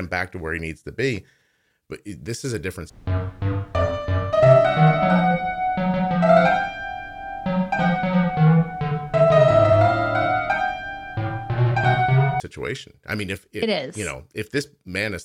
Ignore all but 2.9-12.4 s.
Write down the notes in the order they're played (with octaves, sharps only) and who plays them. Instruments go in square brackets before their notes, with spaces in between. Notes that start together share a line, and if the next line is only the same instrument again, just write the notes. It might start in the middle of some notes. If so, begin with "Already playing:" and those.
[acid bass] F#2
G2
[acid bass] F2 [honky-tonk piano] D5
[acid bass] F#2
[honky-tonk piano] D#5
[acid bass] C3 [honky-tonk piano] E5
[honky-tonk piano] F#5
[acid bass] D#3
[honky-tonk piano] F#5
[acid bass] F#3
[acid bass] F3 [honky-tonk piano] F#5
[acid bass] F#3
F#3
F3
[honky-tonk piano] E5
F5
F#5
G5
[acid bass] F#3
[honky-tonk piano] G5
[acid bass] F3 [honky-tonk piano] F#5
[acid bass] F#3
F3
D#3
E3
D3
[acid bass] D3 [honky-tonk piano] E5
[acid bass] D3 [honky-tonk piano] D#5
[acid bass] C#3
[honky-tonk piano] D#5
[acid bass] A2 [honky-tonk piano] E5
[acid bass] G#2
[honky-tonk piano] E5
[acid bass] G#2
[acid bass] A2 [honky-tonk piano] F5
[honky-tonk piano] F#5
G5
[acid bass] A2
A#2
B2
A#2
[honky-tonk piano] G5
[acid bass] B2 [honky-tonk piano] F#5
[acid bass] C3
C#3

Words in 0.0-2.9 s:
him back to where he needs to be. But eh, this is a different